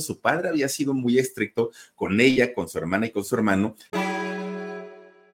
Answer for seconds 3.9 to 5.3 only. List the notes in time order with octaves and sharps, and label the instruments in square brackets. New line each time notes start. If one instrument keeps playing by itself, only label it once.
[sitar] F#3 E4 G#4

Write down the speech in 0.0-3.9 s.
Su padre había sido muy estricto con ella, con su hermana y con su hermano,